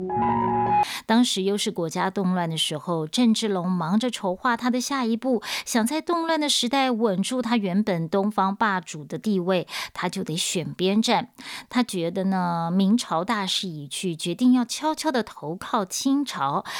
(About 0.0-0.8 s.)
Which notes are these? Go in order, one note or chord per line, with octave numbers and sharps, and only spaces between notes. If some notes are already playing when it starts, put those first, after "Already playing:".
Already playing: F#3
G#5
A#2
B5
A#5
F#3
G#5
F#3 G#5